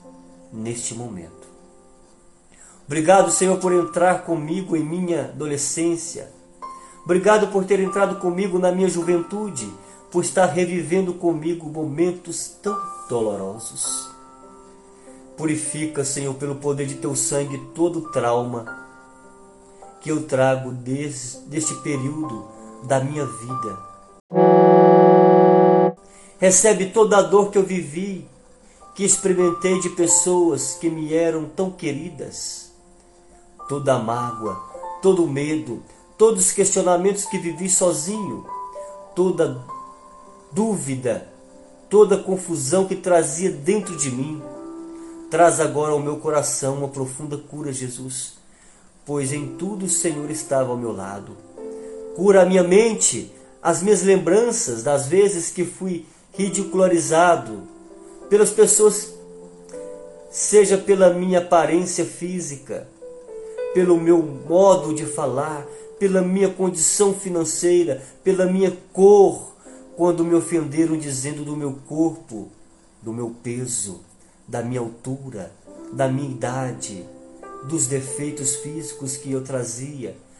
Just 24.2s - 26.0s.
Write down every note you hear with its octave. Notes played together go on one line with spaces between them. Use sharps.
E3 F#3